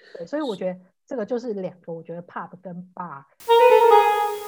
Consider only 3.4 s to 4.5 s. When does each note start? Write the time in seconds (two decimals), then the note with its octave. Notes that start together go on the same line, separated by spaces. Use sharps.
3.49 A#4
3.60 B4
3.70 A4
3.80 A#4
3.91 G#4